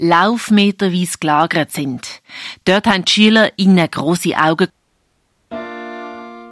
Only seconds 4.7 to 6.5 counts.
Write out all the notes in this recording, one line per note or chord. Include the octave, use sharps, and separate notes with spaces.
A#3 D4 F4 E5 D6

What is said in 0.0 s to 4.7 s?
laufmeterweise gelagert sind. Dort haben die Schüler ihnen grosse Augen